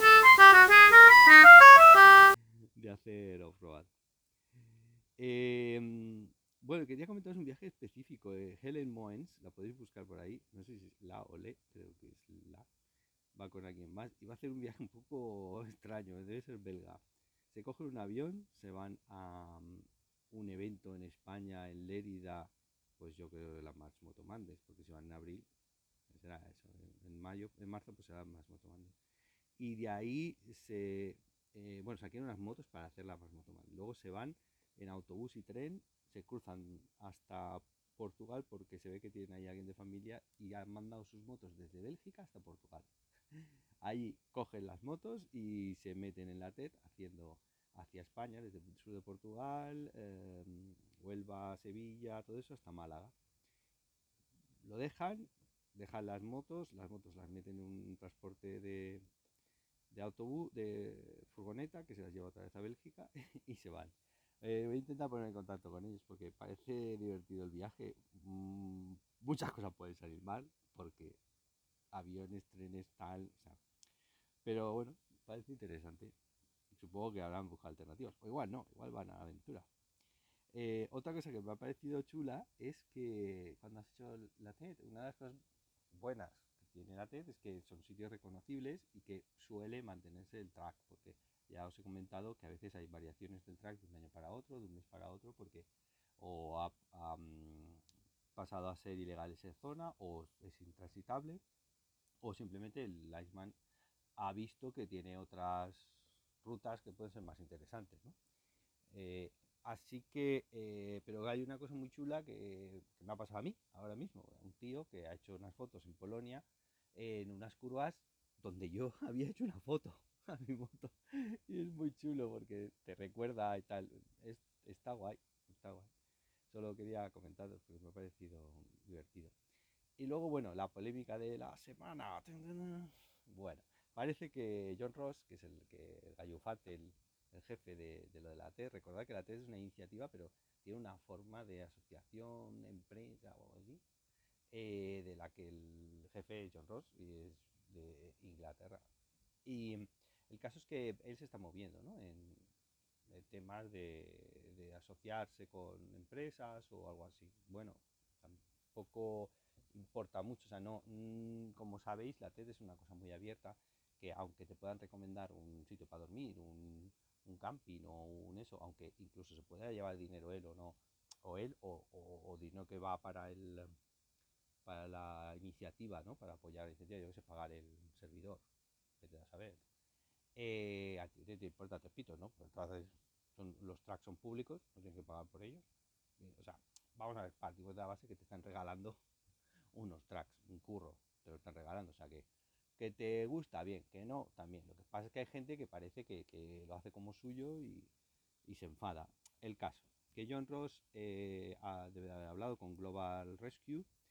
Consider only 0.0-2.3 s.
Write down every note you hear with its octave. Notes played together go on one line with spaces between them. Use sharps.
A4
C6
G4
F#4
G#4
A#4
B5
D#4
F5
C#5
E5
G4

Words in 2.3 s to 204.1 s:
hacer off-road. Em, bueno, quería comentaros un viaje específico. de Helen Moens, la podéis buscar por ahí. No sé si es la o le, creo que es la. Va con alguien más. Y va a hacer un viaje un poco extraño, debe ser belga. Se cogen un avión, se van a um, un evento en España, en Lérida, pues yo creo de la March Motomandes, porque si van en abril, será eso. En mayo, en marzo, pues será más Motomandes. Y de ahí se, eh, bueno, saqué unas motos para hacer la March Motomandes. Luego se van en autobús y tren se cruzan hasta Portugal porque se ve que tienen ahí alguien de familia y han mandado sus motos desde Bélgica hasta Portugal. Ahí cogen las motos y se meten en la TED haciendo hacia España, desde el sur de Portugal, em, Huelva, Sevilla, todo eso hasta Málaga. Lo dejan, dejan las motos, las motos las meten en un transporte de, de autobús, de furgoneta que se las lleva otra vez a Bélgica y se van. Eh, voy a intentar poner en contacto con ellos porque parece divertido el viaje. Mm, muchas cosas pueden salir mal porque aviones, trenes, tal. O sea, pero bueno, parece interesante. Supongo que habrán buscado alternativas. O igual no, igual van a aventura. Eh, otra cosa que me ha parecido chula es que cuando has hecho la TED, una de las cosas buenas que tiene la TED es que son sitios reconocibles y que suele mantenerse el track, porque ya os he comentado que a veces hay variaciones del track de un año para otro, de un mes para otro, porque o ha, mm, pasado a ser ilegal esa zona, o es intransitable, o simplemente el Iceman ha visto que tiene otras rutas que pueden ser más interesantes. Eh, así que, eh, pero hay una cosa muy chula que, me ha pasado a mí ahora mismo. Un tío que ha hecho unas fotos en Polonia en unas curvas donde yo había hecho una foto. a mi moto. Y es muy chulo porque te recuerda y tal. Es, está guay, está guay. Solo quería comentaros porque me ha parecido divertido. Y luego, bueno, la polémica de la semana. Bueno, parece que John Ross, que es el que gallufate, el, el jefe de, de, lo de la T, recordad que la T es una iniciativa, pero tiene una forma de asociación, empresa o algo así, eh, de la que el jefe John Ross y es de Inglaterra. Y el caso es que él se está moviendo ¿no? en, temas de, asociarse con empresas o algo así. Bueno, tampoco importa mucho. O sea, no, mm, como sabéis, la TED es una cosa muy abierta que aunque te puedan recomendar un sitio para dormir, un, camping o un eso, aunque incluso se pueda llevar dinero él o no, o él o, dinero que va para el para la iniciativa, ¿no? Para apoyar la iniciativa, yo que sé, pagar el servidor, que te da a saber eh, te, importa, te pito, ¿no? Entonces son, los tracks son públicos, no tienes que pagar por ellos. o sea, vamos a ver, partimos de la base que te están regalando unos tracks, un curro, te lo están regalando, o sea que que te gusta, bien, que no, también. Lo que pasa es que hay gente que parece que, que lo hace como suyo y, y, se enfada. El caso, que John Ross eh, ha, debe haber hablado con Global Rescue,